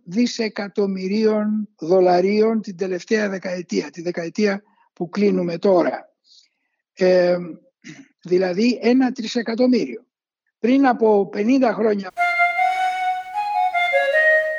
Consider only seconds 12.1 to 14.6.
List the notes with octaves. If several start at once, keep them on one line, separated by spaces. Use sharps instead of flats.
F5
F5
F#5
G#5
F#5
F5
C#5
D#5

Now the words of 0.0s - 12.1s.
δισεκατομμυρίων δολαρίων την τελευταία δεκαετία, τη δεκαετία που κλείνουμε τώρα. Ε, δηλαδή ένα τρισεκατομμύριο. Πριν από 50 χρόνια,